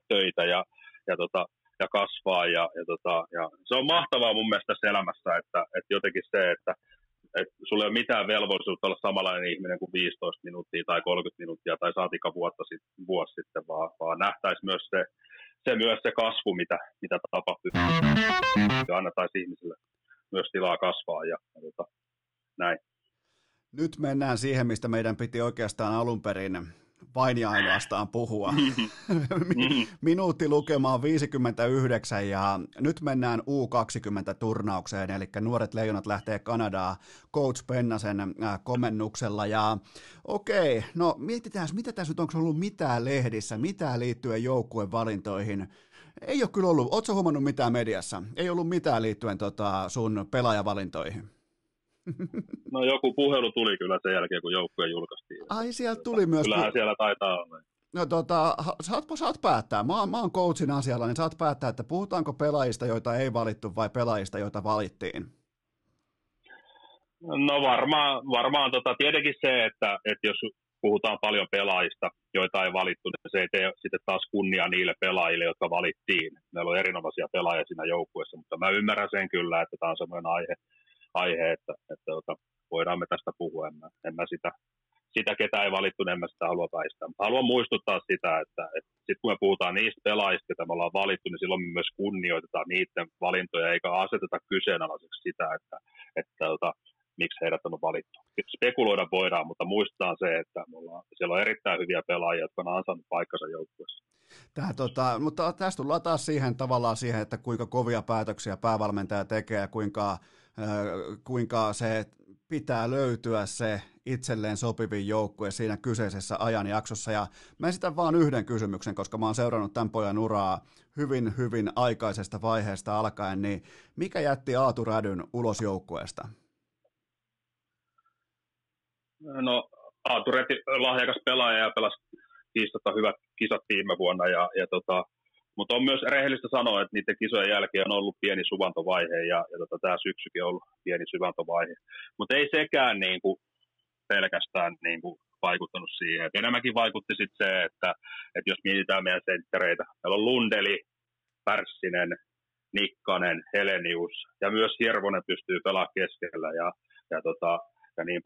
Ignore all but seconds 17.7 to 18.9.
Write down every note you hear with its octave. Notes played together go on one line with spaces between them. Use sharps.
F2
E3
D2
A3
F#4
C5
G#2
C3